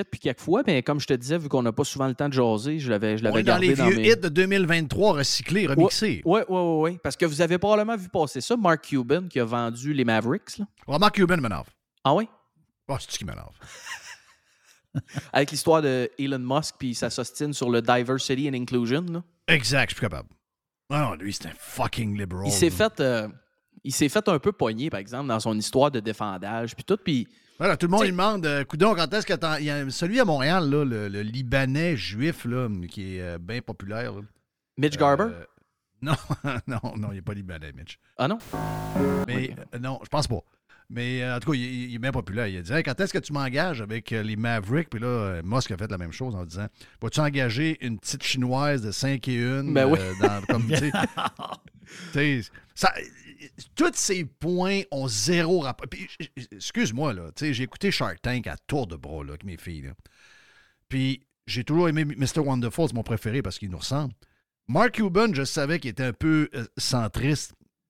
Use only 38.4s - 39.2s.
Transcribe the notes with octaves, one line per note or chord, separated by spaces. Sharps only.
G#1
F#2 C#3